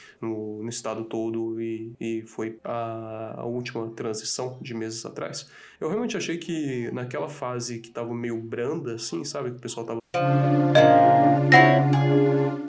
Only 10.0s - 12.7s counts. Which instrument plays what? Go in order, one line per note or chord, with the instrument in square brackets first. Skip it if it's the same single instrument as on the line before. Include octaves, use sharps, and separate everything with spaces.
[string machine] C#3 D4 F4 [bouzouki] F3
[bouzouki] A#2 F3 A#3 [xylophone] D#5
[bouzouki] C4 E4 C#5 [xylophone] F#5 A#6
[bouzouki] G#4